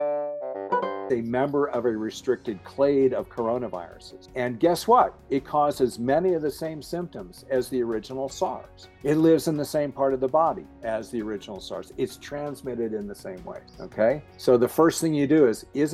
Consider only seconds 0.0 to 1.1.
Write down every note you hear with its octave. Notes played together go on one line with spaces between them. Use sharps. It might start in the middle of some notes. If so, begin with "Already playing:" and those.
Already playing: D3 D5
C3
G2
F2 B4
G2 C5